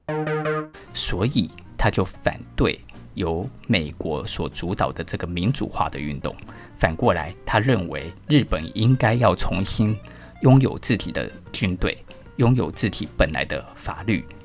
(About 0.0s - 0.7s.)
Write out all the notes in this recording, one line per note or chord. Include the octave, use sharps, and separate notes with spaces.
D#3
D#3
D#3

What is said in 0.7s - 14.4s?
所以他就反对。由美国所主导的这个民主化的运动，反过来，他认为日本应该要重新拥有自己的军队，拥有自己本来的法律，